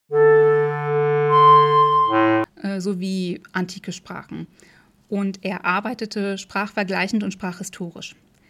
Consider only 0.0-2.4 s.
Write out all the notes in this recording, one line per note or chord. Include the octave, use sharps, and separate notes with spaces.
D3 A4
C6
A2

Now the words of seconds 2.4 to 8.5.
äh, sowie antike Sprachen. Und er arbeitete sprachvergleichend und sprachhistorisch.